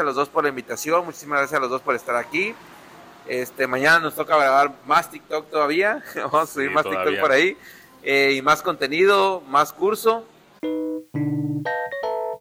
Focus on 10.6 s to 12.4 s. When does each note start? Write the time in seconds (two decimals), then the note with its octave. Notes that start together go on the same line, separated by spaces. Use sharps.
10.63 D#4 B4
11.14 B2 D3 D4 D#4
11.65 B4 D#5 F5 A5 G6 A#6
11.92 C#5 A#6
12.03 A4 B4 E5 A5 A#5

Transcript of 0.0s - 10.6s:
a los dos por la invitación, muchísimas gracias a los dos por estar aquí. Este, mañana nos toca grabar más TikTok todavía, vamos a subir más TikTok por ahí. Eh, y más contenido, más curso.